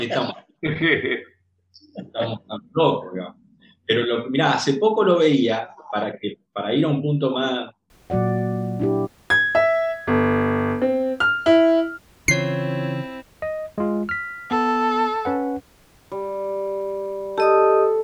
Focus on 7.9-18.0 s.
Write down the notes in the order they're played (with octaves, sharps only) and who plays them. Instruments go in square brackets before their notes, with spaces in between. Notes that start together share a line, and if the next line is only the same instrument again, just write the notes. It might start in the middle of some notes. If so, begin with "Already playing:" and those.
[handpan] A#2 F#3 F#4 D5 F#5
D4 E4 G4
[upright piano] G#6
E5
G1
C4
F6
E4
[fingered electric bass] C#3 E3 [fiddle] C4 E4 [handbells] F4 C#5 [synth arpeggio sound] C7
[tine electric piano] D#5
G#3 F4
F6 B6
[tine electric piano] B3 [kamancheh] A4
[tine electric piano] C#4 B4 F#5
[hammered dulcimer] G3
[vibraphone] G4 D#5 D#6 [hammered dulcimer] A4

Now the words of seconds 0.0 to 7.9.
qué estamos? estamos tan locos, digamos. Pero lo, mirá, hace poco lo veía, para, que, para ir a un punto más,